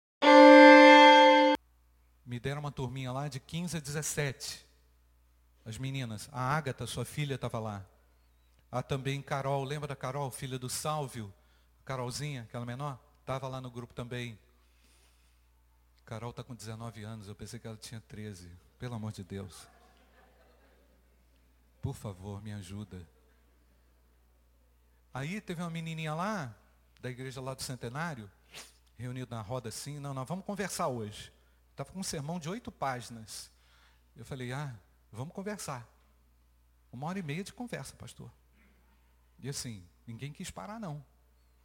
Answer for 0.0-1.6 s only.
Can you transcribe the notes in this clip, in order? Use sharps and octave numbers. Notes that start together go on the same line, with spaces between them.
D4 C5